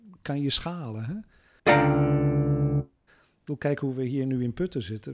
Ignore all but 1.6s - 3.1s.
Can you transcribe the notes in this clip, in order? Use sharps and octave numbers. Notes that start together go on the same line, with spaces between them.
C#2 D3 D5 F5 G5 A#5